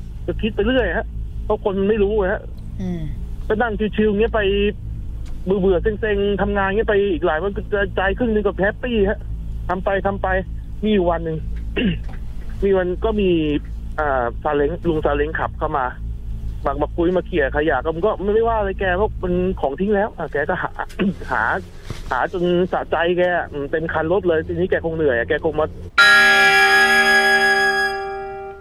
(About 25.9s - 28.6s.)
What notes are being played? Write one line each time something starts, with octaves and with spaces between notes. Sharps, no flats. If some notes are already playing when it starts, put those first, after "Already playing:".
G4 D#5 F6 G#6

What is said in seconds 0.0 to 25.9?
ก็คิดไปเรื่อยฮะเพราะคนมันไม่รู้ฮะอืมก็นั่งชิวๆเงี้ยไปเบื่อๆเซ็งๆทำงานเงี้ยไปอีกหลายวันก็ใจครึ่งหนึงก็แฮปปี้ฮะทำไปทำไปมีอยู่วันหนึ่งมีวันก็มีอ่าซาเล้งลุงซาเล้งขับเข้ามามามาคุยมาเขี่ยขยะก็ผมก็ไม่ได้ว่าอะไรแกเพราะมันของทิ้งแล้วอะแกก็หาหาหาจนสะใจแกอืมเต็มคันรถเลยทีนี้แกคงเหนื่อยอะแกคงมา